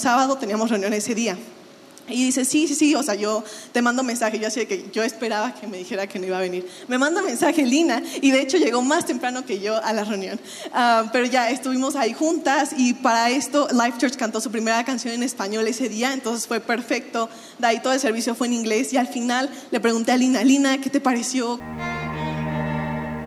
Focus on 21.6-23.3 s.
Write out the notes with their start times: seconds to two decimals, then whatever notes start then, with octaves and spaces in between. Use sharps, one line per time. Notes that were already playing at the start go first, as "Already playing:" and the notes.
Already playing: D#2 D#3
21.78 F4
22.14 D#4
22.49 D4